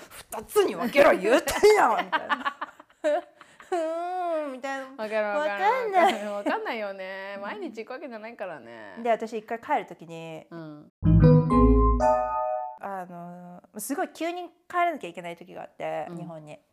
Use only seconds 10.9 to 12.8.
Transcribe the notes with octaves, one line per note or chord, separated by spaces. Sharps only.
A1 G#2 E3 D#4
D#3 B3 B4
A1 B3 C4 G#4 C6
D#5 F#5 A5 D#6